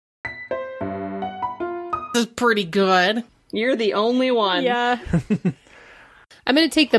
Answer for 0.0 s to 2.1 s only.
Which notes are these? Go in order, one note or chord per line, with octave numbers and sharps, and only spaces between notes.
B6
C5
G2
F#5
B5
F4
D#6